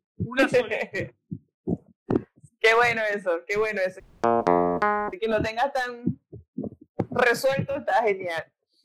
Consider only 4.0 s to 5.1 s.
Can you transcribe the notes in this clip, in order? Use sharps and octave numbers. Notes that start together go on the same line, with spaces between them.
A#2
F2
G#3